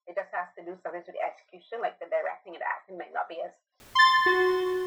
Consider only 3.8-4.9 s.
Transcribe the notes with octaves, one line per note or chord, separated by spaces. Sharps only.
C6 A6
F#4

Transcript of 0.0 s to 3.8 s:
It just has to do something to the execution, like the directing and the acting might not be as